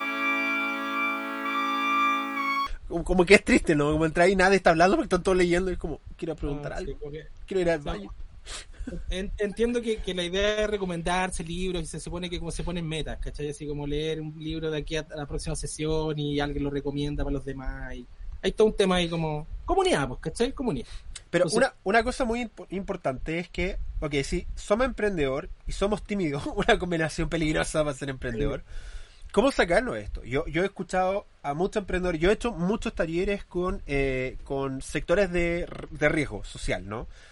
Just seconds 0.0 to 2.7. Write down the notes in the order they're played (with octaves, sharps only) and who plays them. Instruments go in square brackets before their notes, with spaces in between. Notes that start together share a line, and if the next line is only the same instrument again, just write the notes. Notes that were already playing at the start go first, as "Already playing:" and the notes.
Already playing: [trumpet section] A3 C#4 E4 D6
D6
C#6